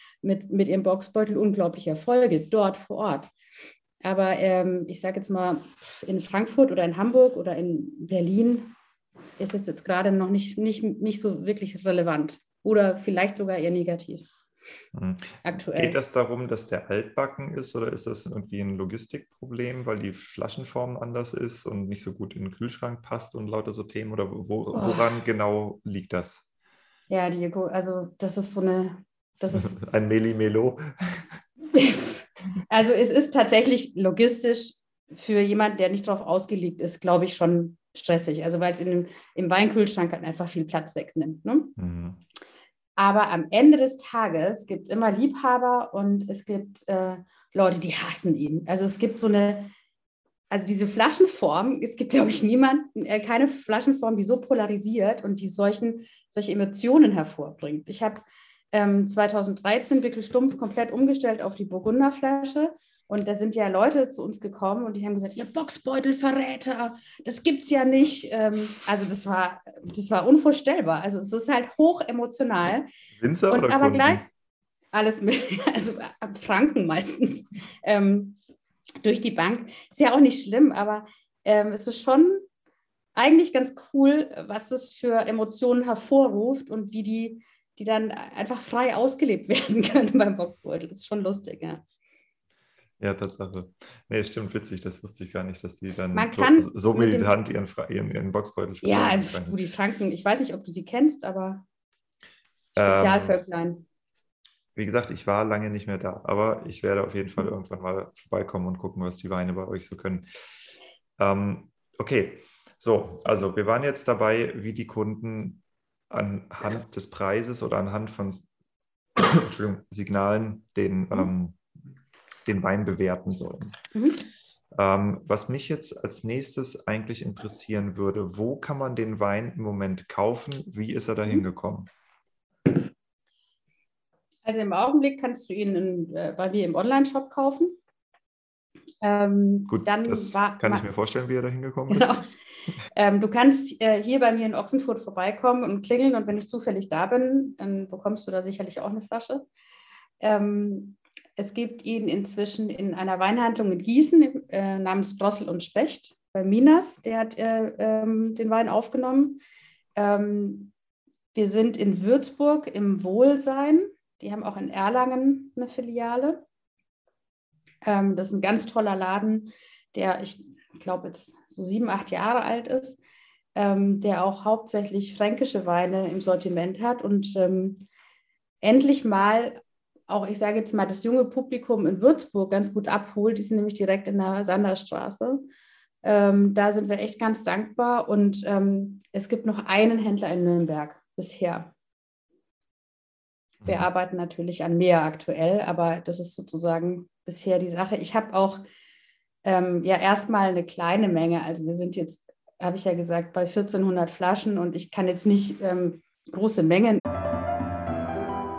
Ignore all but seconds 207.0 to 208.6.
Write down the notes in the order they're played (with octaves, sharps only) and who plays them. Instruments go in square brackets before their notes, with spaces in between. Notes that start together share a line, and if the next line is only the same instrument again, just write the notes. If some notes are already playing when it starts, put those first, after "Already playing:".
[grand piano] F2 D5
E5
D5
F2
F5
F2
E2 E5
G5
G3
B5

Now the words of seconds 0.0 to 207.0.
mit, mit ihrem Boxbeutel unglaubliche Erfolge dort vor Ort. Aber ähm, ich sage jetzt mal, in Frankfurt oder in Hamburg oder in Berlin ist es jetzt gerade noch nicht, nicht, nicht so wirklich relevant oder vielleicht sogar eher negativ. Mhm. Aktuell. Geht das darum, dass der altbacken ist oder ist das irgendwie ein Logistikproblem, weil die Flaschenform anders ist und nicht so gut in den Kühlschrank passt und lauter so Themen oder wo, woran oh. genau liegt das? Ja, Diego, also das ist so eine. Das ist ein Meli-Melo. also es ist tatsächlich logistisch für jemanden, der nicht darauf ausgelegt ist, glaube ich, schon stressig. Also weil es in im Weinkühlschrank halt einfach viel Platz wegnimmt. Ne? Mhm. Aber am Ende des Tages gibt es immer Liebhaber und es gibt äh, Leute, die hassen ihn. Also es gibt so eine, also diese Flaschenform, es gibt, glaube ich, niemanden, äh, keine Flaschenform, die so polarisiert und die solchen, solche Emotionen hervorbringt. Ich habe ähm, 2013 wirklich stumpf komplett umgestellt auf die Burgunderflasche und da sind ja Leute zu uns gekommen und die haben gesagt, ja, Boxbeutelverräter, das gibt's ja nicht. Ähm, also das war, das war unvorstellbar. Also es ist halt hoch emotional. Winzer und, oder aber Kunden? gleich alles mit, also Franken meistens ähm, durch die Bank. Ist ja auch nicht schlimm, aber ähm, es ist schon eigentlich ganz cool, was es für Emotionen hervorruft und wie die, die dann einfach frei ausgelebt werden können beim Boxbeutel. Das ist schon lustig, ja. Ja, Tatsache. Nee, stimmt, witzig, das wusste ich gar nicht, dass die dann so, so militant ihren, ihren, ihren Boxbeutel Ja, du die Franken, ich weiß nicht, ob du sie kennst, aber Spezialvölklein. Ähm, wie gesagt, ich war lange nicht mehr da, aber ich werde auf jeden Fall irgendwann mal vorbeikommen und gucken, was die Weine bei euch so können. Ähm, okay, so, also wir waren jetzt dabei, wie die Kunden anhand des Preises oder anhand von Signalen den mhm. ähm, den Wein bewerten sollen. Mhm. Ähm, was mich jetzt als nächstes eigentlich interessieren würde, wo kann man den Wein im Moment kaufen? Wie ist er dahin mhm. gekommen? Also im Augenblick kannst du ihn in, äh, bei mir im Online-Shop kaufen. Ähm, Gut, dann das war, kann ich mir vorstellen, wie er da hingekommen genau. ist. Ähm, du kannst äh, hier bei mir in Ochsenfurt vorbeikommen und klingeln und wenn ich zufällig da bin, dann bekommst du da sicherlich auch eine Flasche. Ähm, es gibt ihn inzwischen in einer Weinhandlung in Gießen äh, namens Drossel und Specht bei Minas. Der hat äh, ähm, den Wein aufgenommen. Ähm, wir sind in Würzburg im Wohlsein. Die haben auch in Erlangen eine Filiale. Ähm, das ist ein ganz toller Laden, der, ich glaube, jetzt so sieben, acht Jahre alt ist, ähm, der auch hauptsächlich fränkische Weine im Sortiment hat und ähm, endlich mal auch, ich sage jetzt mal, das junge Publikum in Würzburg ganz gut abholt. Die sind nämlich direkt in der Sanderstraße. Ähm, da sind wir echt ganz dankbar und ähm, es gibt noch einen Händler in Nürnberg bisher. Wir mhm. arbeiten natürlich an mehr aktuell, aber das ist sozusagen bisher die Sache. Ich habe auch ähm, ja erstmal eine kleine Menge. Also wir sind jetzt, habe ich ja gesagt, bei 1400 Flaschen und ich kann jetzt nicht ähm, große Mengen